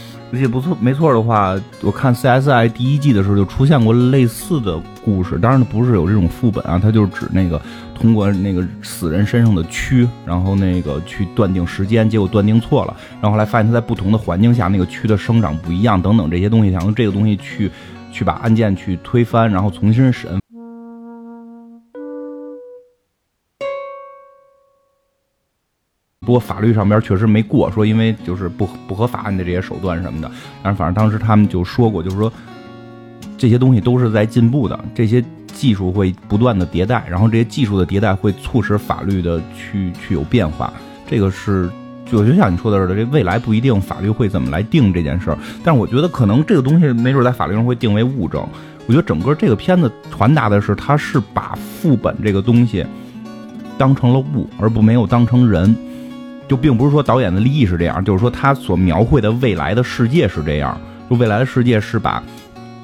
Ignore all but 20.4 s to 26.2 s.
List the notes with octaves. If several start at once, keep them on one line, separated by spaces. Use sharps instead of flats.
A#3
D4 B4
C5 C#5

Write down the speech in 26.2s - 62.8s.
不过法律上边确实没过，说因为就是不不合法案的这些手段什么的。但是反正当时他们就说过，就是说这些东西都是在进步的，这些技术会不断的迭代，然后这些技术的迭代会促使法律的去去有变化。这个是就就像你说的似的，这未来不一定法律会怎么来定这件事儿。但是我觉得可能这个东西没准在法律上会定为物证。我觉得整个这个片子传达的是，它是把副本这个东西。当成了物，而不没有当成人，就并不是说导演的利益是这样，就是说他所描绘的未来的世界是这样，就未来的世界是把